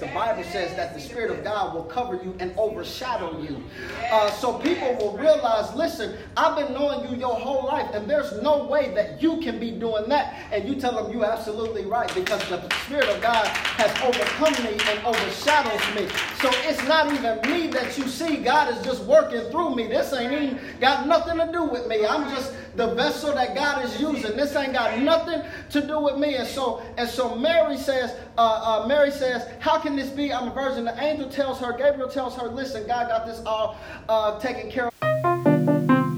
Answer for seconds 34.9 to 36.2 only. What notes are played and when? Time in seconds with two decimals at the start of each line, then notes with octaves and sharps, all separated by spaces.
35.02 C3 D#5
35.24 F4
35.46 D#3 G3 B3 D4 F4
35.67 D4
35.89 C3 C4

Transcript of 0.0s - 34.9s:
The Bible says that the Spirit of God will cover you and overshadow you. Uh, so people will realize listen, I've been knowing you your whole life, and there's no way that you can be doing that. And you tell them you're absolutely right because the Spirit of God has overcome me and overshadows me. So it's not even me that you see. God is just working through me. This ain't even got nothing to do with me. I'm just the vessel that God is using. This ain't got nothing to do with me. And so, and so Mary says, uh, uh, Mary says, how can this be? I'm a virgin. The angel tells her, Gabriel tells her, listen, God got this all uh, taken care